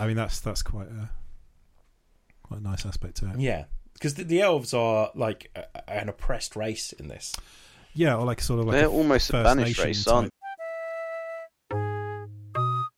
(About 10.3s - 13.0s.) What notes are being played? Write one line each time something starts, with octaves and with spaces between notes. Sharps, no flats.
G5
E5
G#2 G#4
B2 D#6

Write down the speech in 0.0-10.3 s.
I mean, that's that's quite a quite a nice aspect to it. yeah, because the, the elves are like a, an oppressed race in this. Yeah, or like sort of like they're a almost a First banished Nation race, aren't